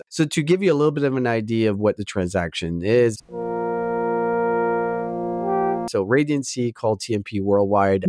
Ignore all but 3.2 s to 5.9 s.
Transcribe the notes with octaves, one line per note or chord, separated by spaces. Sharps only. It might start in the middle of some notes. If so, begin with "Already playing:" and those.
A#2 F3 A#3 A#4
G4